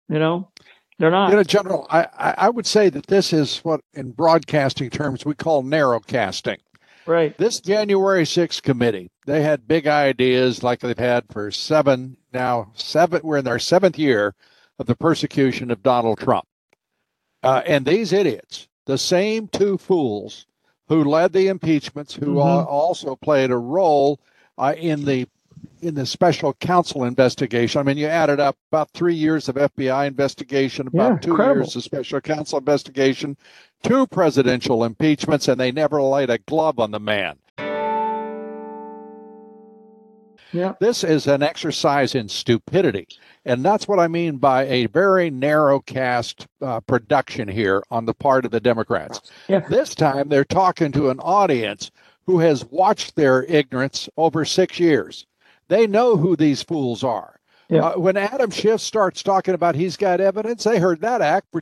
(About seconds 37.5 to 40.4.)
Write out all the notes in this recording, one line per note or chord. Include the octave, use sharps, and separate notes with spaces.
G3 A3 D4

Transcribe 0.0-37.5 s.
You know, they're not. You know, General, I, I would say that this is what, in broadcasting terms, we call narrowcasting. Right. This January 6th committee, they had big ideas like they've had for seven now seven. We're in their seventh year of the persecution of Donald Trump, uh, and these idiots, the same two fools who led the impeachments, who mm-hmm. also played a role uh, in the in the special counsel investigation. I mean, you added up about three years of FBI investigation, about yeah, two incredible. years of special counsel investigation, two presidential impeachments, and they never laid a glove on the man.